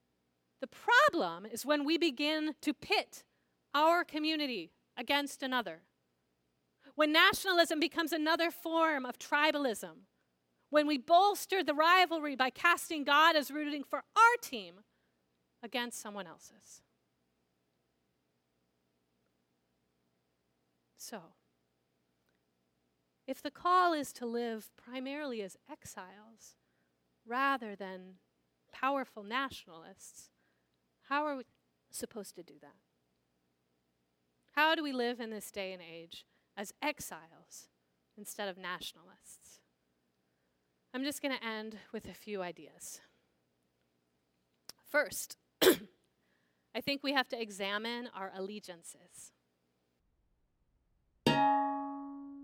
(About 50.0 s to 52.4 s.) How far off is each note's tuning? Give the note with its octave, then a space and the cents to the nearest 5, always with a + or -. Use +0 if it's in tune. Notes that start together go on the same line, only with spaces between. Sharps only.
C#4 +15 D#5 +25 A#5 +0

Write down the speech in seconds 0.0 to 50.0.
The problem is when we begin to pit our community against another. When nationalism becomes another form of tribalism, when we bolster the rivalry by casting God as rooting for our team against someone else's. So, if the call is to live primarily as exiles rather than powerful nationalists, how are we supposed to do that? How do we live in this day and age as exiles instead of nationalists? I'm just going to end with a few ideas. First, I think we have to examine our allegiances.